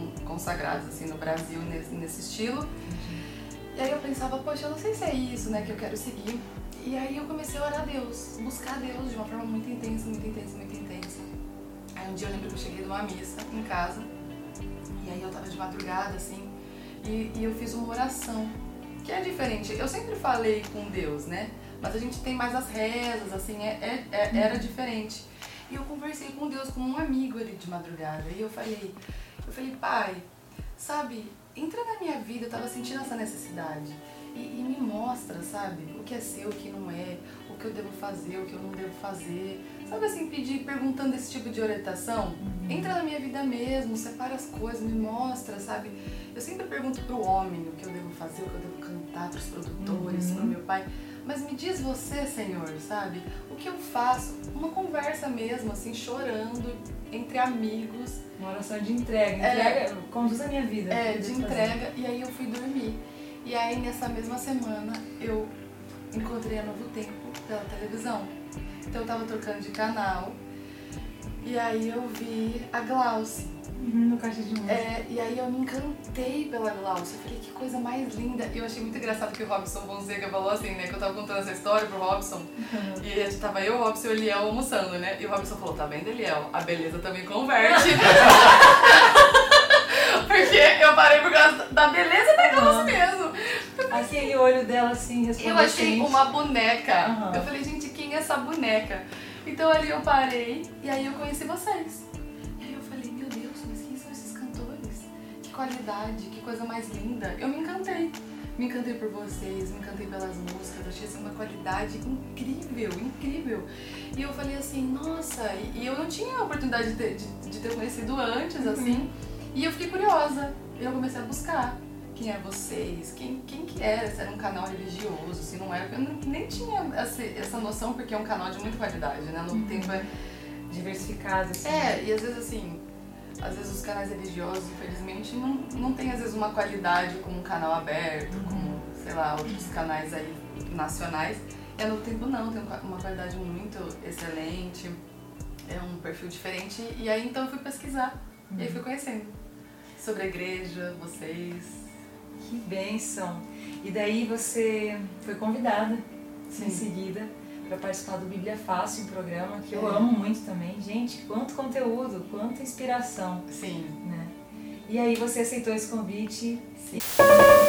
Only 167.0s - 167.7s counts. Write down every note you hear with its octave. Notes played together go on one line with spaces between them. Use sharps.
C#5
D5
C#5
D5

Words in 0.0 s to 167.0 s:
consagradas assim no Brasil nesse, nesse estilo. E aí eu pensava, poxa, eu não sei se é isso, né, que eu quero seguir. E aí eu comecei a orar a Deus, buscar a Deus de uma forma muito intensa, muito intensa, muito intensa. Aí um dia eu lembro que eu cheguei numa missa em casa. E aí eu tava de madrugada, assim, e, e eu fiz uma oração, que é diferente. Eu sempre falei com Deus, né? Mas a gente tem mais as rezas, assim, é, é, é, era diferente. E eu conversei com Deus, com um amigo ali de madrugada. E eu falei, eu falei, pai, sabe, entra na minha vida, eu tava sentindo essa necessidade. E, e, me mostra, sabe, o que é seu, o que não é, o que eu devo fazer, o que eu não devo fazer. Sabe assim, pedir, perguntando esse tipo de orientação? Uhum. Entra na minha vida mesmo, separa as coisas, me mostra, sabe? Eu sempre pergunto pro homem o que eu devo fazer, o que eu devo cantar pros produtores, uhum. pro meu pai. Mas me diz você, Senhor, sabe? O que eu faço? Uma conversa mesmo, assim, chorando entre amigos. Uma oração de entrega. É. Entrega é, conduz a minha vida. É, de entrega. Fazer. E aí eu fui dormir. E aí nessa mesma semana eu encontrei a Novo Tempo pela televisão. Então eu tava trocando de canal e aí eu vi a Glauce. Uhum, no caixa de música. É, e aí eu me encantei pela Glauce. Eu falei, que coisa mais linda. E eu achei muito engraçado que o Robson Fonseca falou assim, né? Que eu tava contando essa história pro Robson. Uhum. E a gente tava eu, o Robson e o Eliel almoçando, né? E o Robson falou, tá vendo, Eliel? A beleza também converte. Porque eu parei por causa da beleza da Glauce mesmo. Aquele olho dela assim, Eu achei uma boneca. Uhum. Eu falei, gente, quem é essa boneca? Então ali eu parei e aí eu conheci vocês. E aí eu falei, meu Deus, mas quem são esses cantores? Que qualidade, que coisa mais linda. Eu me encantei. Me encantei por vocês, me encantei pelas músicas, achei assim, uma qualidade incrível, incrível. E eu falei assim, nossa, e, eu não tinha a oportunidade de ter, de, de ter conhecido antes, uhum. assim. E eu fiquei curiosa. E eu comecei a buscar quem é vocês, quem, quem que era, se era um canal religioso, se não era. Eu nem tinha essa, essa noção, porque é um canal de muita qualidade, né? No uhum. tempo é diversificado, assim. É, e às vezes assim, às vezes os canais religiosos, infelizmente, não, não tem às vezes uma qualidade como um canal aberto, uhum. como, sei lá, outros canais aí nacionais. E no tempo não, tem uma qualidade muito excelente, é um perfil diferente. E aí então eu fui pesquisar, uhum. e aí fui conhecendo sobre a igreja, vocês, Que bênção! E daí você foi convidada Sim. em seguida para participar do Bíblia Fácil, um programa que eu é. amo muito também. Gente, quanto conteúdo, quanta inspiração. Sim. Né? E aí você aceitou esse convite Sim.